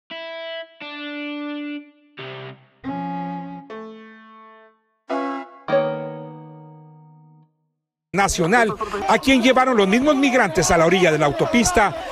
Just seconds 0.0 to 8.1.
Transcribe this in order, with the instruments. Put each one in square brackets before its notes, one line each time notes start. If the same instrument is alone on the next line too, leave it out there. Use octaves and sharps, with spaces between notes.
[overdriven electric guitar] E4
D4
C2 G3
[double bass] F3 C#4
[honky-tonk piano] A3
[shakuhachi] C#4 [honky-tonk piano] F4 B4 E5
[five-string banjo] D#3 A#3 B3 C#5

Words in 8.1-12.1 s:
Nacional, a quien llevaron los mismos migrantes a la orilla de la autopista,